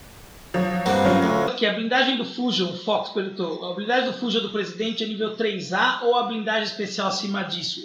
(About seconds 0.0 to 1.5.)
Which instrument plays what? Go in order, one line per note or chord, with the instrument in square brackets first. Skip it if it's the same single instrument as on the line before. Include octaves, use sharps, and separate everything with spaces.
[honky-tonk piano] F3 F#3
[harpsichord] G2 A#3 C4 [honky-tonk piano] F#5
[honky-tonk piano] F#3 C#4 F4
[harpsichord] D2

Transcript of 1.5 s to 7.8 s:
aqui, a blindagem do Fusion, o Fox perguntou, a blindagem do Fusion do presidente é nível 3A ou a blindagem especial acima disso?